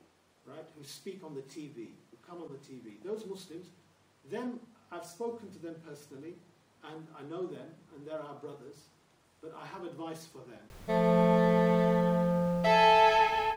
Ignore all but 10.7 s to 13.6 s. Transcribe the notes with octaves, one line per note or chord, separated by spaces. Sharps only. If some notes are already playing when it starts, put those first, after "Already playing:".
F3 A3
A4 E5 G#5